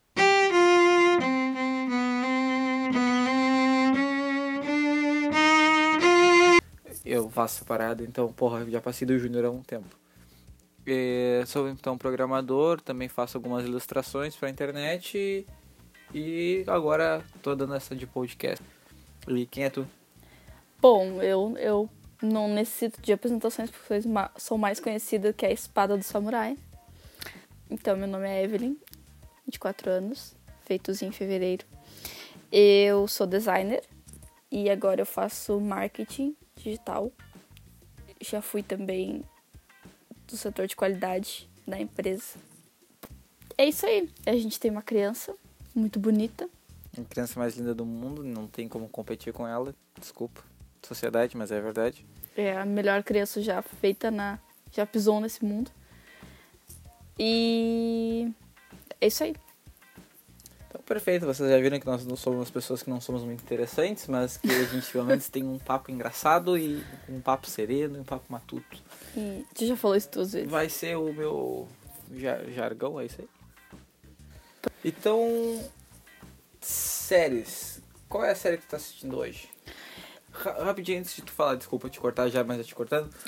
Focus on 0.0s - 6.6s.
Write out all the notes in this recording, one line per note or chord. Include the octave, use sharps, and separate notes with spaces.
G4
F4
C4
C4
B3
C4
B3
C4
C#4
D4
D#4
F4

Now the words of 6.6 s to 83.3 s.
eu faço parada, então, porra, já passei do júnior há um tempo. E sou então programador, também faço algumas ilustrações pra internet e, e agora tô dando essa de podcast. E quem é tu? Bom, eu, eu não necessito de apresentações porque sou mais conhecida que a Espada do Samurai. Então, meu nome é Evelyn, 24 anos, feitos em fevereiro. Eu sou designer e agora eu faço marketing digital. Já fui também do setor de qualidade da empresa. É isso aí. A gente tem uma criança muito bonita. A criança mais linda do mundo, não tem como competir com ela, desculpa, sociedade, mas é verdade. É a melhor criança já feita na. já pisou nesse mundo. E. É isso aí. Então, perfeito. Vocês já viram que nós não somos pessoas que não somos muito interessantes, mas que a gente pelo menos tem um papo engraçado e um papo sereno e um papo matuto. E tu já falou isso duas vezes. Vai ser o meu ja- jargão, é isso aí? Então, séries. Qual é a série que tu tá assistindo hoje? Ra- rapidinho, antes de tu falar, desculpa te cortar já, mas eu te cortando.